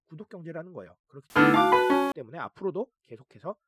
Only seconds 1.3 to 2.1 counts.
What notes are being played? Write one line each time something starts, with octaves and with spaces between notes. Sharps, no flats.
D3 A3 B3 D#4 E4 F6
F#4 F5 A5 D6
B4 B5
C#4